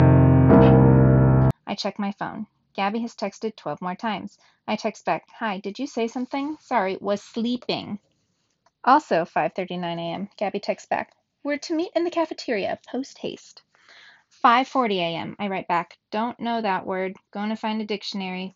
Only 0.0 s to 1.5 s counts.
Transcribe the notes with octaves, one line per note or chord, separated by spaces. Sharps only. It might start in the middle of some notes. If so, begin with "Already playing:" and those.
Already playing: F2 C3 D#3
C2 C3 D#3 G3 A#3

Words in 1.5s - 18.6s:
I check my phone. Gabi has texted 12 more times. I text back, Hi, did you say something? Sorry, was sleeping. Also 5:39 a.m. Gabi texts back, We're to meet in the cafeteria, post haste. 5:40 a.m. I write back, Don't know that word. Going to find a dictionary.